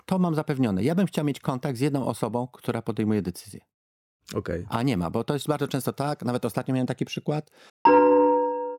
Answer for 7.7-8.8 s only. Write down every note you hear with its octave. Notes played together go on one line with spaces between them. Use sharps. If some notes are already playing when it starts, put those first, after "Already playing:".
D4 F#4 B4 A#5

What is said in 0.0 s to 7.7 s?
To mam zapewnione. Ja bym chciał mieć kontakt z jedną osobą, która podejmuje decyzję. Okay. A nie ma, bo to jest bardzo często tak, nawet ostatnio miałem taki przykład